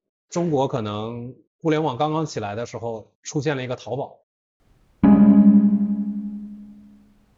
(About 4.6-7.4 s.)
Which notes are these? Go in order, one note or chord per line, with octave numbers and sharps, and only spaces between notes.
G3 G#3 C#4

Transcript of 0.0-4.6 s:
中国可能互联网刚刚起来的时候出现了一个淘宝，